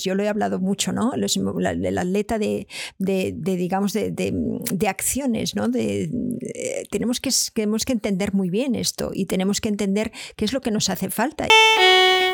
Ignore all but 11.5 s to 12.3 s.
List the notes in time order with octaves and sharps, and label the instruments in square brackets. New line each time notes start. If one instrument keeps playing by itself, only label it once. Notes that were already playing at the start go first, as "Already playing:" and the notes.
Already playing: [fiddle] A4
F#4